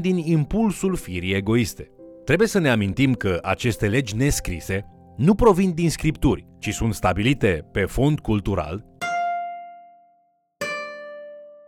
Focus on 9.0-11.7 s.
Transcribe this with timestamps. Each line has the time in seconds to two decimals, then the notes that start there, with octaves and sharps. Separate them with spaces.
9.01 F5
10.61 D5